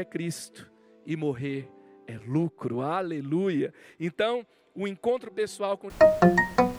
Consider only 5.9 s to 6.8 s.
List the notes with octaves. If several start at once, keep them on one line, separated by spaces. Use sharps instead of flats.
D#4
F3
A#5
B3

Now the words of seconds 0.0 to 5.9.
Cristo e morrer é lucro, aleluia. Então, o encontro pessoal com